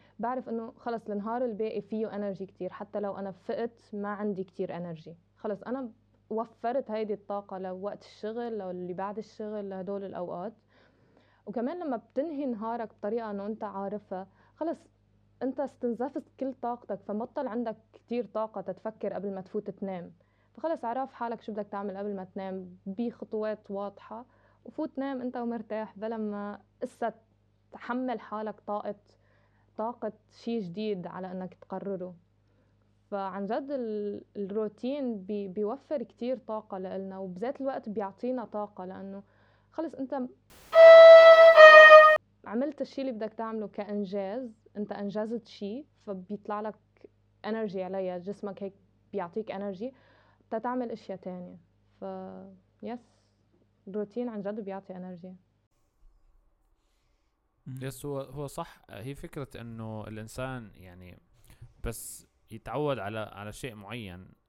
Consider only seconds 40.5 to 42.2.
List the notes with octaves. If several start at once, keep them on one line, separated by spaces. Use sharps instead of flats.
E5
D#5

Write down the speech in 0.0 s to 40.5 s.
بعرف إنه خلص النهار الباقي فيه energy كتير حتى لو أنا فقت ما عندي كتير energy خلص أنا وفرت هيدي الطاقة لوقت الشغل لو اللي بعد الشغل لهدول الأوقات. وكمان لما بتنهي نهارك بطريقة إنه أنت عارفها خلص أنت استنزفت كل طاقتك فبطل عندك كتير طاقة تتفكر قبل ما تفوت تنام. فخلص عرف حالك شو بدك تعمل قبل ما تنام. بخطوات واضحة. وفوت نام انت ومرتاح. بلا ما قصة تحمل حالك طاقة طاقة شيء جديد على انك تقرره. فعن جد ال- الروتين بي بيوفر كتير طاقة لإلنا وبذات الوقت بيعطينا طاقة. لأنه خلص أنت